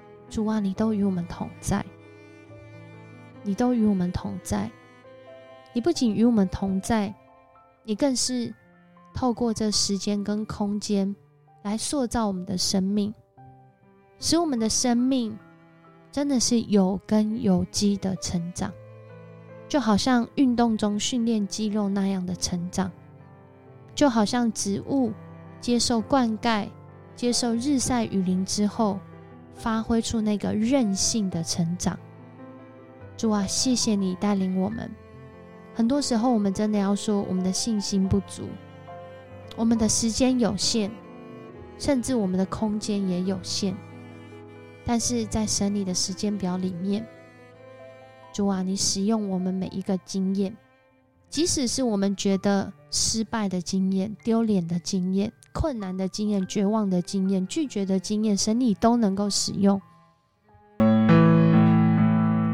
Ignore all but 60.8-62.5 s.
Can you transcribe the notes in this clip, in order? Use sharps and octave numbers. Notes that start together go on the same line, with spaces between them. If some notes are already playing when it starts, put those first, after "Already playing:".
Already playing: A2 C#5
E3
A2
A2